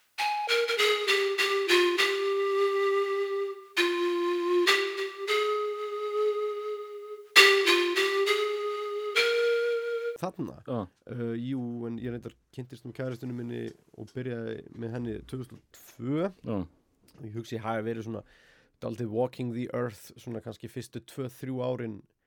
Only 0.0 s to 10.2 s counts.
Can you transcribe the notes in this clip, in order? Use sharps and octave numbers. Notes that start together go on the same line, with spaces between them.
G#5
A#4
A#4
G#4
G4
G4
F4
G4
F4
G4
G4
G#4
G4
F4
G4
G#4
A#4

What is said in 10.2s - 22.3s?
þarna, Já, uh, jú, en ég reyndar kynntist um kæristunum minni og byrjaði með henni 2002 já, og ég hugsi ég hafi verið svona daldið walking the earth svona kannski fyrstu 2-3 árin